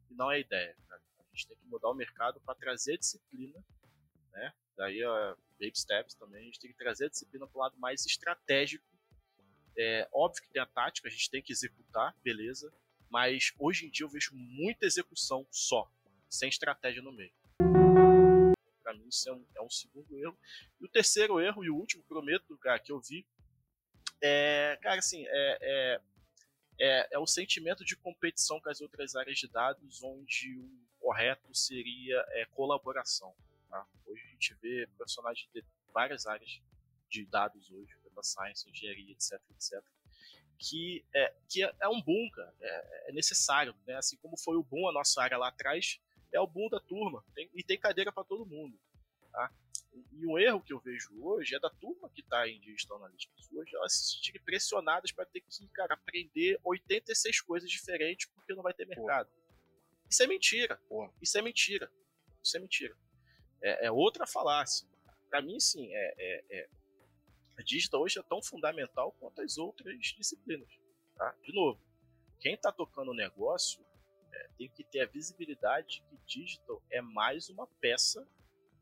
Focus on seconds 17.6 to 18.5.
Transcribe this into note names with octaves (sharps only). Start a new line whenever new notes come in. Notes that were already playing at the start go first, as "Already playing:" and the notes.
Already playing: D#2 F3 F4 F#4
D#2 F#4
F#4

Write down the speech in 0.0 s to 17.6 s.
E não é a ideia. Cara. A gente tem que mudar o mercado para trazer disciplina, né? Daí a baby steps também. A gente tem que trazer a disciplina para o lado mais estratégico. É óbvio que tem a tática, a gente tem que executar, beleza. Mas hoje em dia eu vejo muita execução só, sem estratégia no meio.